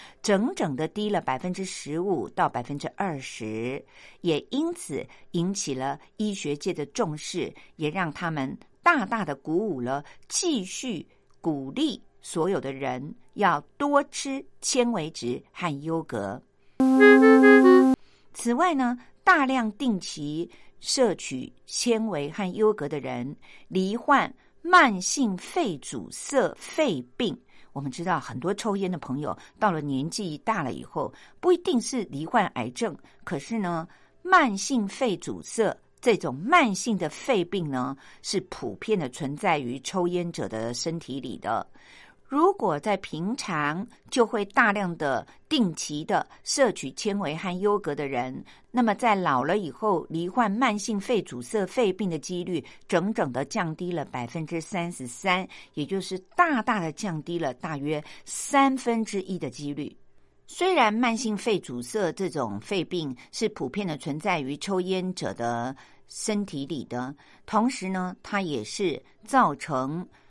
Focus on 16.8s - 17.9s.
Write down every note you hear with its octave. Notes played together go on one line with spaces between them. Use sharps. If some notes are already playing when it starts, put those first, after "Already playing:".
Already playing: C4
G#4
A4
G#4
F#4